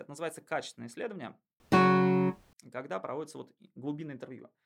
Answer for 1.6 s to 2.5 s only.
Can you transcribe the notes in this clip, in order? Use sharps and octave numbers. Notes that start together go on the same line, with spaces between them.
C#3 F#3 F#4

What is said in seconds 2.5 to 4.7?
когда проводится вот глубинное интервью.